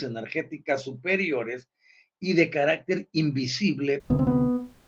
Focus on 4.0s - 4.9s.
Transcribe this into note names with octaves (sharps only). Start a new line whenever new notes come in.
D2 C3 B3
C4
B3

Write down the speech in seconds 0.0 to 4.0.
energéticas superiores y de carácter invisible